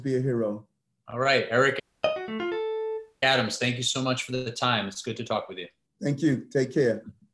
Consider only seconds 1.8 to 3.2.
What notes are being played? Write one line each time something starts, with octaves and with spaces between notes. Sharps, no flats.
D#5
F#4
A3
F4
A4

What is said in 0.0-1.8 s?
be a hero. All right, Eric